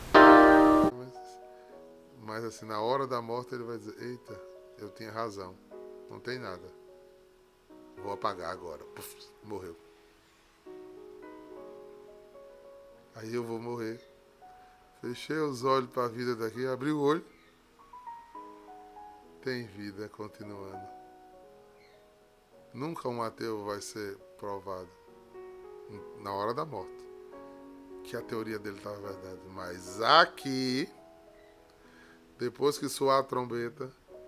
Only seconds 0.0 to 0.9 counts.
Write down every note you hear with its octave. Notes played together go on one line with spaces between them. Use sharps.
D#4 F4 G4 A#4 D5 E5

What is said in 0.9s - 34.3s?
Mas mas assim, na hora da morte ele vai dizer, eita, eu tinha razão. Não tem nada. Vou apagar agora. Puf, morreu. Aí eu vou morrer. Fechei os olhos para a vida daqui, abri o olho. Tem vida continuando. Nunca um ateu vai ser provado na hora da morte que a teoria dele estava verdade. Mas aqui depois que soar a trombeta